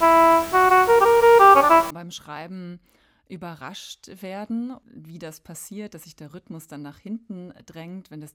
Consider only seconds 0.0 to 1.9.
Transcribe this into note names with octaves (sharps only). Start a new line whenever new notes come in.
E4
F#4
F#4
A#4
G4
A#4
A#4
G4
C#4
D4
E4